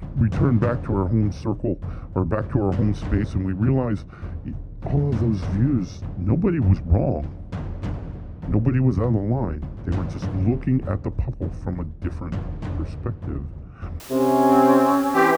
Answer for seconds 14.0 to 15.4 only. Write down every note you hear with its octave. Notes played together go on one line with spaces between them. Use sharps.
C3 C#4
C4
E3 C4 G4